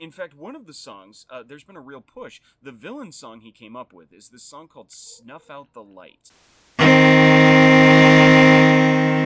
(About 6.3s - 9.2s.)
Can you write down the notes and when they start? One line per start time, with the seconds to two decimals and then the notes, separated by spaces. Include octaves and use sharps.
6.78 D#3 C4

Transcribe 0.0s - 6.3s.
In fact, one of the songs, uh, there's been a real push. The villain song he came up with is this song called Snuff Out the Light.